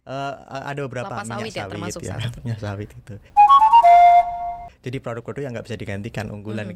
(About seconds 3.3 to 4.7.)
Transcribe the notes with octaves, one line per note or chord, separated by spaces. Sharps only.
G#5
C#6
A5
A#5
F5